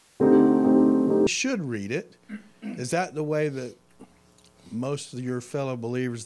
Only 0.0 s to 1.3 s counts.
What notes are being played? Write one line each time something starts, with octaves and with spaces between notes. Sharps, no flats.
D3 A3 C4 D#4 G4
D3 A3 C4 D#4 G4
D3 A3 C4 D#4 G4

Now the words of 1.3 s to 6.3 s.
should read it. Is that the way that most of your fellow believers